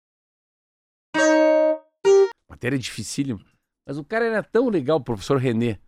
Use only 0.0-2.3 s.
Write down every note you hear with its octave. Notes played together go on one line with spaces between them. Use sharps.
D#4 C#5
G4 A#4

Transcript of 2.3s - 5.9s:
matéria dificílima. Mas o cara era tão legal, o professor René.